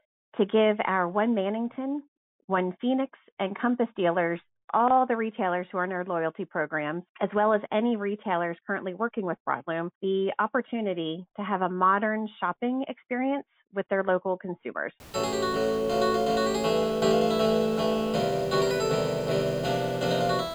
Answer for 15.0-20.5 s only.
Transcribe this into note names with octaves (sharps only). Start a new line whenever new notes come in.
A1 A2 F#3 A4
G#4
G4
F#4
A1 A2 F#3
A1 A2 F#3 F4
F#4
F4
A1 A2 F#3 F4
F#4
G4
G#4
G2 E3 A3
G2 E3 A3 G4
F4
F4
E4
G2 E3 A3
G2 E3 A3
E2 C3 D#3 G3 F4
E2 C3 D#3 G3 F#4
A#4
B4
A4
E2 C3 D#3 G3
E2 C3 D#3 G3
E2 C3 F3 A#3 D4
E2 C3 F3 A#3 D4
D#4
F4
F#4
E4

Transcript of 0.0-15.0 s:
to give our One Mannington one Phoenix and Compass dealers, all the retailers who are in our loyalty programs, as well as any retailers currently working with Broadlume, the opportunity to have a modern shopping experience with their local consumers.